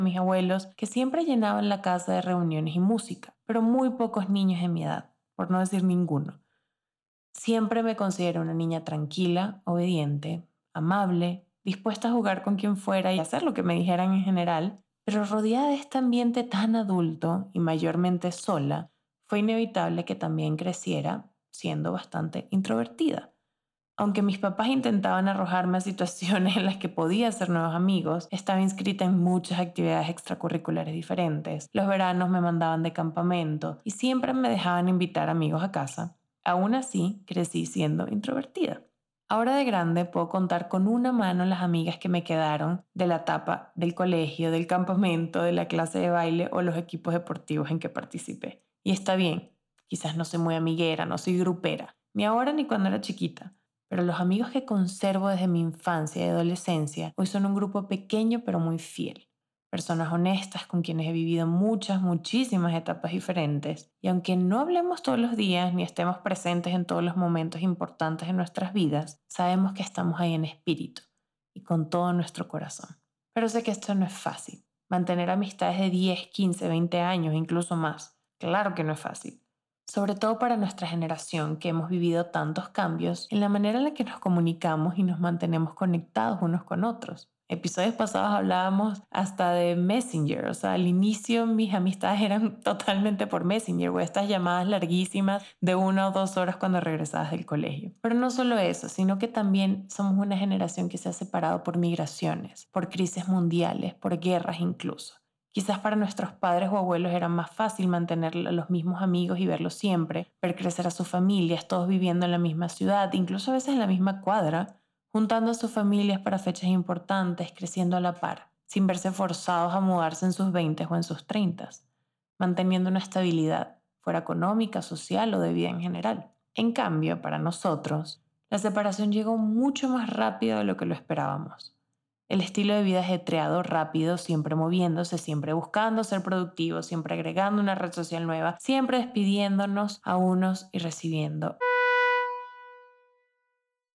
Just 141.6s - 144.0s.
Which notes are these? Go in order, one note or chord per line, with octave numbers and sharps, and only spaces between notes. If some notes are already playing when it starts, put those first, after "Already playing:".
Already playing: B4